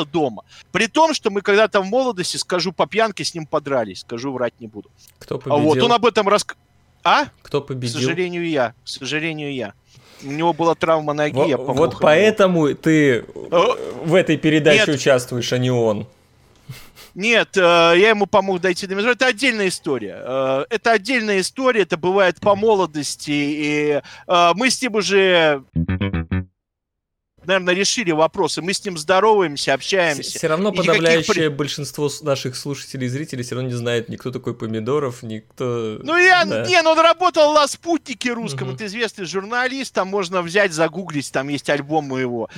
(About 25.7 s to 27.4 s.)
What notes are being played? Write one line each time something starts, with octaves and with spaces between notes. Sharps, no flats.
E2
F#2
G2
E2
F#2